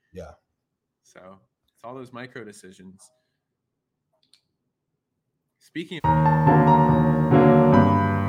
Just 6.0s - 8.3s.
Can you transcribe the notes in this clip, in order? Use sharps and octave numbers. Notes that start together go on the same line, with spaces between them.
D#2 A#5
A5
D3 F#3 A#3 A5
A#5
D#2
D3 F#3 A#3
G2 B5